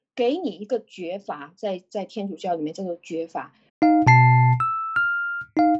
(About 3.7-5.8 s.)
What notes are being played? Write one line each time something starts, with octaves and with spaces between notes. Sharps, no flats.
D#4 F5
B2 A5 C7
E6
F6
D#4 F5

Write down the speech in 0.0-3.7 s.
给你一个绝罚，在在天主教里面叫做绝罚，